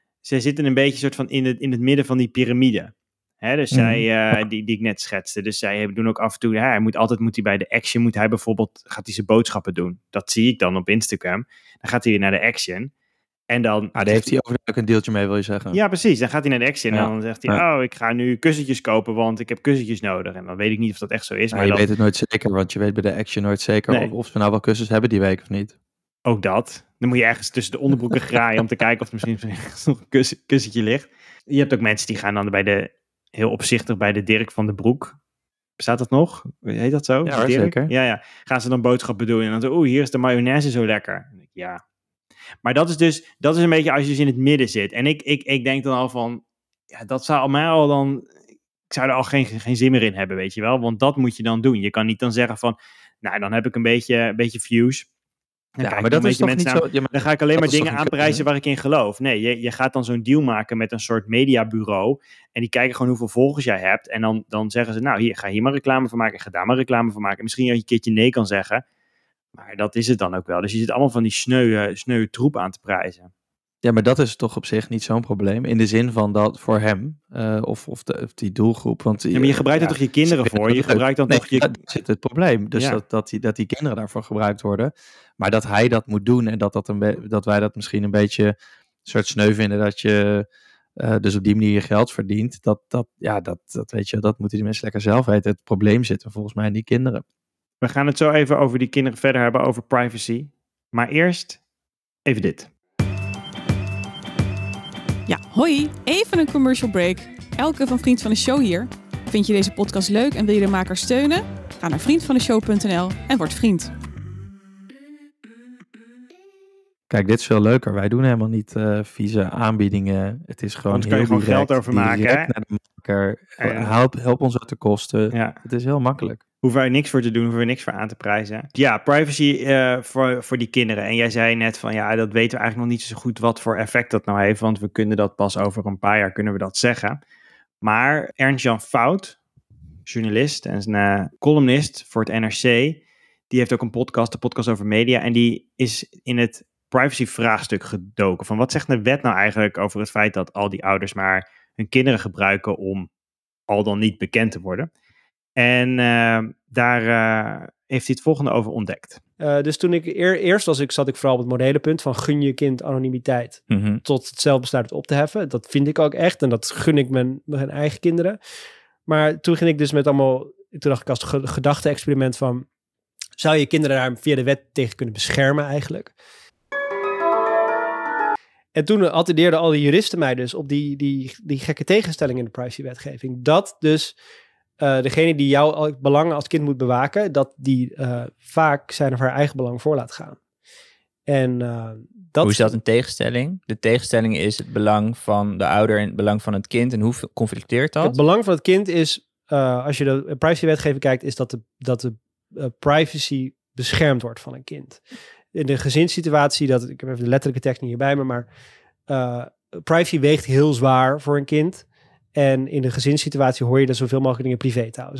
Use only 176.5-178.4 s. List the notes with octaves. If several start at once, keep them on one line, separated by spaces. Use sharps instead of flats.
C#5
G3
D#6
E4
A3
D5
A#4
D4
G#4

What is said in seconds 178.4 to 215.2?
En toen attendeerden al die juristen mij dus op die, die, die gekke tegenstelling in de privacywetgeving. Dat dus uh, degene die jouw belangen als kind moet bewaken, dat die uh, vaak zijn of haar eigen belang voor laat gaan. En, uh, dat hoe is dat een tegenstelling? De tegenstelling is het belang van de ouder en het belang van het kind. En hoe conflicteert dat? Het belang van het kind is, als je de privacywetgeving kijkt, is dat de, dat de privacy beschermd wordt van een kind. In de gezinssituatie, dat, ik heb even de letterlijke tekst niet hierbij me, maar privacy weegt heel zwaar voor een kind. En in de gezinssituatie hoor je er zoveel mogelijk dingen privé te houden.